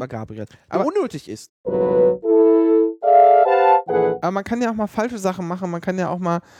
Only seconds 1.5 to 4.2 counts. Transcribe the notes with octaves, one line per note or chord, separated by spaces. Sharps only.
G1 C2 G#2 F#3 B4
E4 A4
G#4 A4 D5 E5 F5
G4 B4 C5 F5 F#5 A5
A#1 E3 G#4 A4 B4 F#5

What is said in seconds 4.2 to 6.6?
Aber man kann ja auch mal falsche Sachen machen, man kann ja auch mal